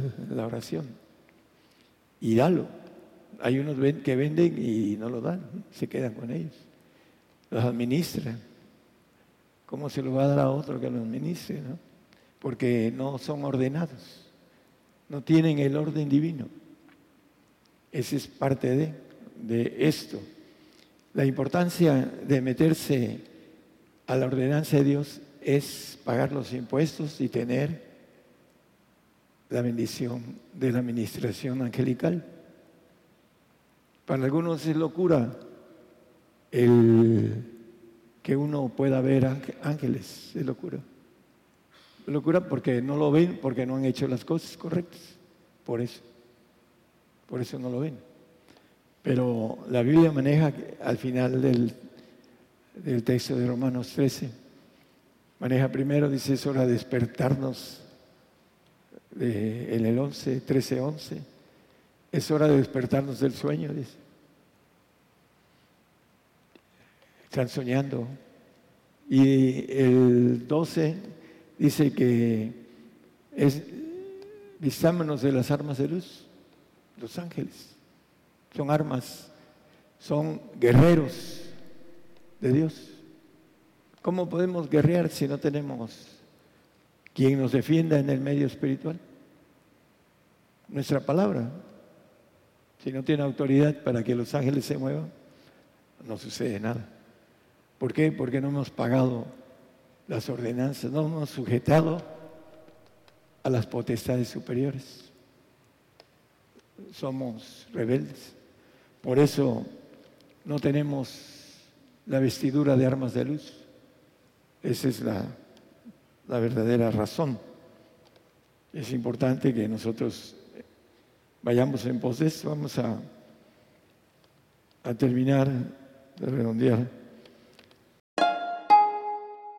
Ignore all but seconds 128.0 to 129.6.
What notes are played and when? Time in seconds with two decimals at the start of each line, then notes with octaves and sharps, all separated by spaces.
128.18 F5 G#5
128.70 G#4